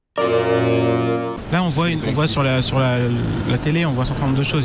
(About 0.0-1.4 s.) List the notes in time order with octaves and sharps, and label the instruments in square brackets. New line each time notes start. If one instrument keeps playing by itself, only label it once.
[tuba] F#2 [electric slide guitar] F4 A#4 [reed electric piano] D5